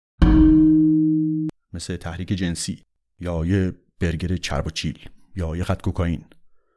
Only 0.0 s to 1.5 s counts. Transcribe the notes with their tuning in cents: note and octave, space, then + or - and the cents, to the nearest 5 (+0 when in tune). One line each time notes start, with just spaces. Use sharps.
E3 -40 D#4 +0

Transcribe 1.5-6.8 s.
مثل تحریک جنسی یا یه برگر چرب و چیل یا یه خط کوکائین.